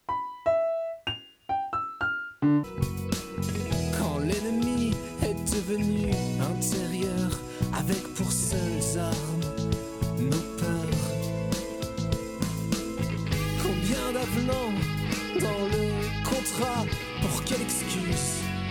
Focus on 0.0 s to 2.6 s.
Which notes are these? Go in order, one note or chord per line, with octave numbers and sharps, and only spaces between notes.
B5
E5
F7
G5
E6
F6
D3